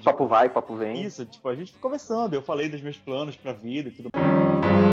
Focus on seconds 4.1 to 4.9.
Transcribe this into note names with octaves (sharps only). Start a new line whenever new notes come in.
F2 D#3 G3 C#4
G2 F3 G#3 C4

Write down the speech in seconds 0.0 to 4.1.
Papo vai, papo vem. Isso, tipo, a gente foi conversando, eu falei dos meus planos pra vida e tudo